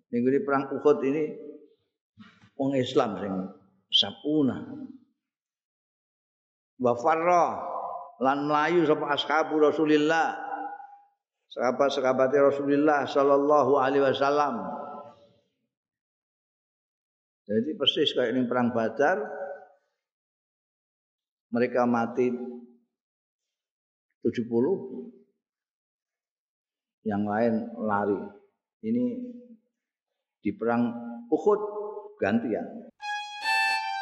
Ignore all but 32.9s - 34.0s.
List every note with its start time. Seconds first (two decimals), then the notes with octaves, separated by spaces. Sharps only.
33.00 G#5
33.43 G5 A5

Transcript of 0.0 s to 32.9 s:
Ning perang Uhud ini wong Islam sing sapuna. Wa farra lan mlayu sapa ashabu Rasulillah. Sahabat-sahabat Rasulullah sallallahu alaihi wasallam. Jadi persis kayak ini perang Badar, mereka mati 70 yang lain lari. Ini di perang Uhud gantian.